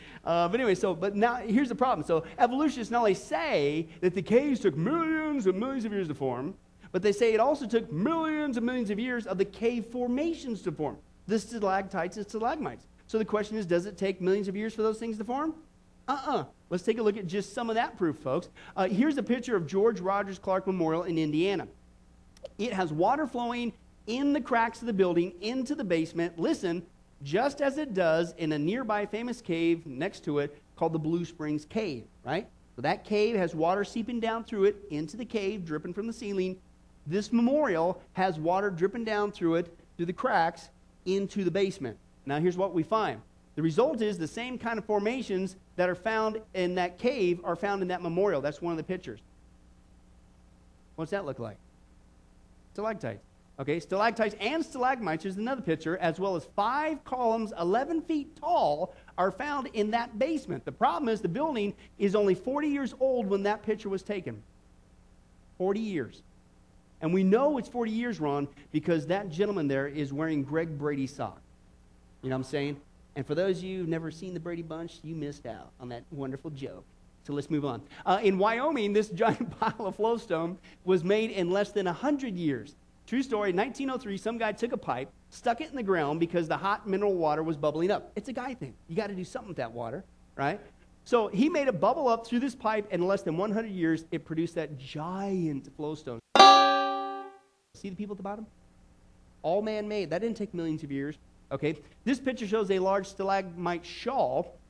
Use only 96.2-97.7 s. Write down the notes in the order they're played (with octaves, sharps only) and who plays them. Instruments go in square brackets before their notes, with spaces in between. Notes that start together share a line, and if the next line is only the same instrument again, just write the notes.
[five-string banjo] C#4 G4